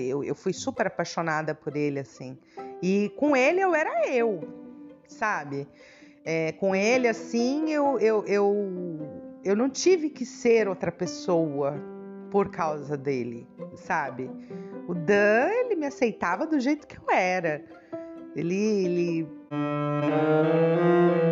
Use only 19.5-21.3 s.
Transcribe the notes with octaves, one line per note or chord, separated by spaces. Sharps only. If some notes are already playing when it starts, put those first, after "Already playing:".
Already playing: D3
D3
D#3
E3
F3
E3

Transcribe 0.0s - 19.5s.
Eu, eu fui super apaixonada por ele, assim. E com ele eu era eu, sabe? é, com ele assim, eu, eu, eu, eu não tive que ser outra pessoa por causa dele, sabe? O Dan, ele me aceitava do jeito que eu era. Ele, ele